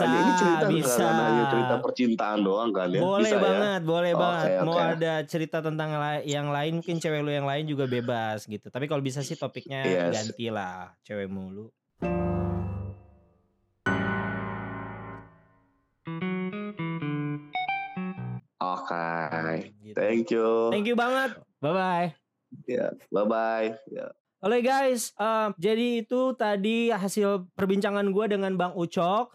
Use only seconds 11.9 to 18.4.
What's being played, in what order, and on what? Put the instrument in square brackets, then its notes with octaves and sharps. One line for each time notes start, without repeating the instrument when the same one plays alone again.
[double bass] D2 G2 [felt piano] F3 D5 E7
[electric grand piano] A1 F#2 G3 F#6
[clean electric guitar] E3
F#3
G#3
E3
D3
F#5
G5
F#3
B1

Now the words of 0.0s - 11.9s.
Nah, ini cerita bisa. hanya cerita percintaan doang kan ya. Boleh bisa, ya? banget, ya? boleh okay, banget. Okay. Mau ada cerita tentang yang lain mungkin cewek lu yang lain juga bebas gitu. Tapi kalau bisa sih topiknya yes. gantilah cewek mulu.